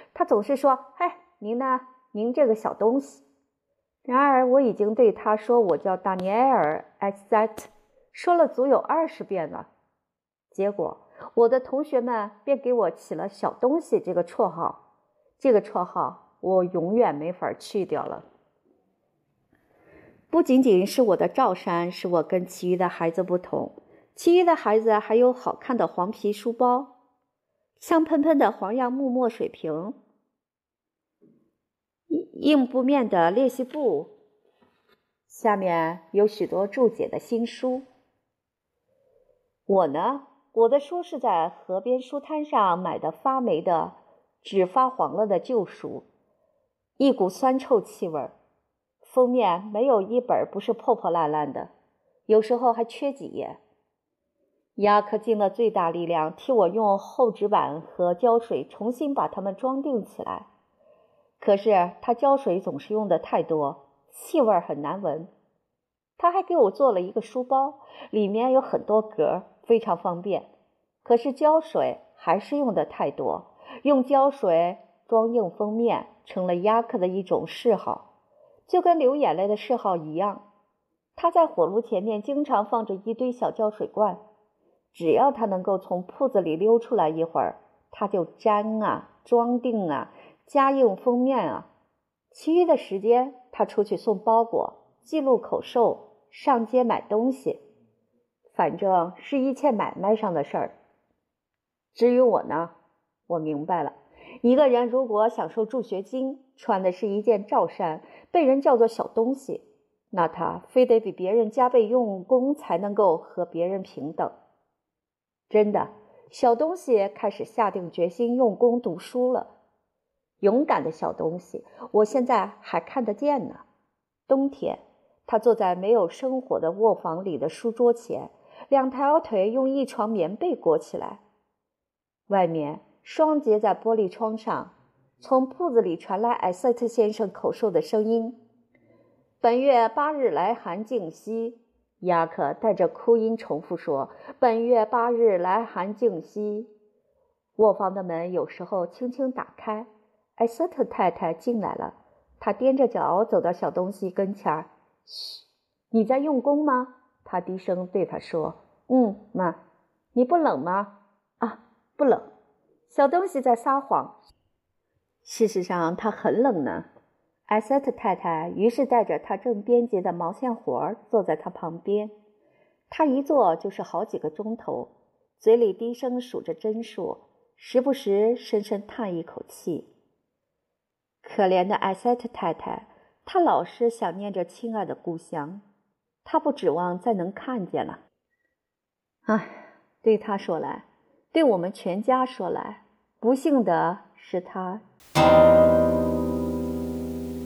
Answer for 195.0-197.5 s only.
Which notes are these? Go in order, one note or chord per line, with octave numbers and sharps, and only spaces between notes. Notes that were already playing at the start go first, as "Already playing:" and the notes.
E2 G3 C4 D#4